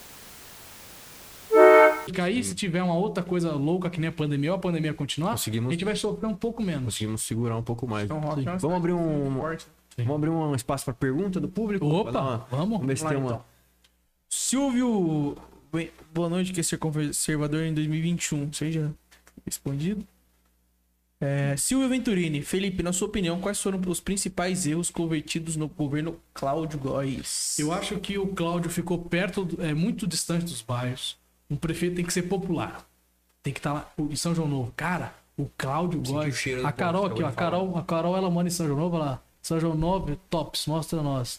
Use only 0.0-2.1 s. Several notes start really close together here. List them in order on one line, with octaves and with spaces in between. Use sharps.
A4 D#4 F#4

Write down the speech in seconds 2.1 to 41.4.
Porque aí, se tiver uma outra coisa louca que nem a pandemia ou a pandemia continuar, Conseguimos- a gente vai sofrer um pouco menos. Conseguimos segurar um pouco mais. Então, é uma Vamos abrir um-. Vamos abrir um espaço para pergunta do público? Opa, uma- vamos. Vamos ver se tem uma. então. Silvio, boa noite, quer ser conservador em 2021. Seja respondido. É, Silvio Venturini, Felipe, na sua opinião, quais foram os principais erros cometidos no governo Cláudio Góes? Eu acho que o Cláudio ficou perto, é muito distante dos bairros. Um prefeito tem que ser popular. Tem que estar lá em São João Novo. Cara, o Cláudio Góes. A Carol aqui, ó. A Carol, a Carol, ela mora em São João Novo, olha lá. São João Novo, tops, mostra nós.